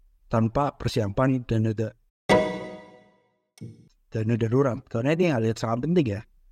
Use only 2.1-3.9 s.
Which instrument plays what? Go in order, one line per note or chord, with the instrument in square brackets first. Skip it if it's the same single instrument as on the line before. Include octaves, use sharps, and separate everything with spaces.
[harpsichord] F#3 D#4 B4